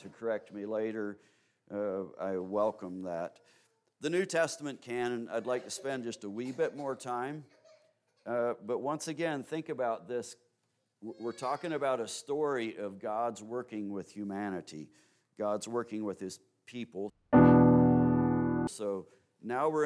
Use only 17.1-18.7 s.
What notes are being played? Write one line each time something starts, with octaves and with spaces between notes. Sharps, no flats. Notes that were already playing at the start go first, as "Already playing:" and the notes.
E2 B2 B3 D4